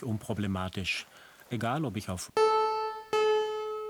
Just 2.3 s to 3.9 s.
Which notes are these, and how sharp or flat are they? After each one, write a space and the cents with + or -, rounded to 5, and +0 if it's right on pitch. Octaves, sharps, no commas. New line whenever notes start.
A4 -15
A4 -45